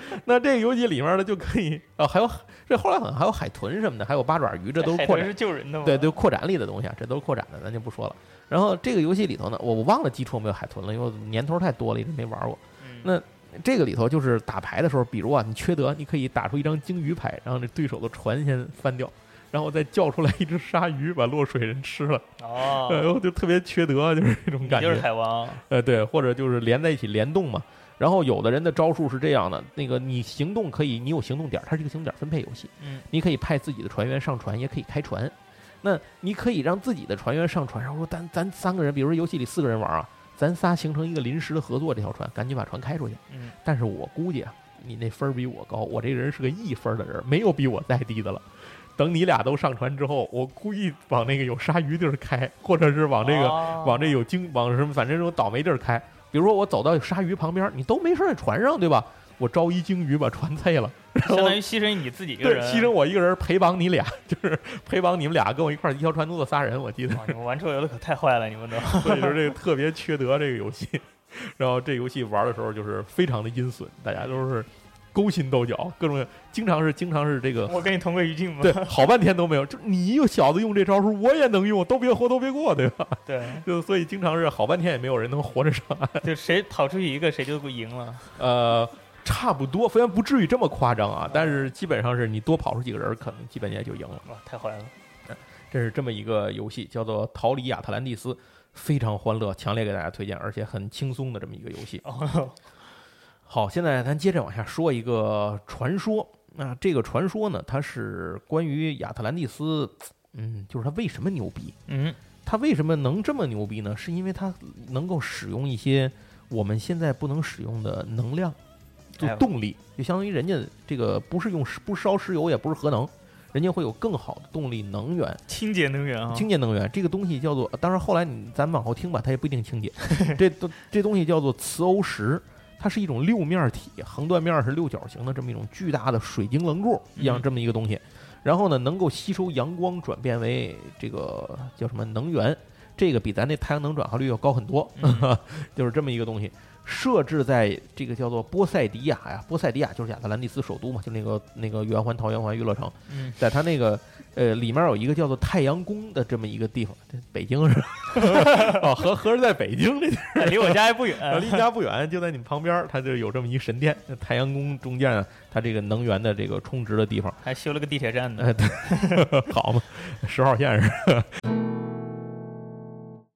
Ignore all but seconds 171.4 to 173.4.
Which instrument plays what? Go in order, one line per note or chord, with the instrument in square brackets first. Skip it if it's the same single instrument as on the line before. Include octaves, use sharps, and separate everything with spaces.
[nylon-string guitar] B2 E3 A3 D#4 E4 A#4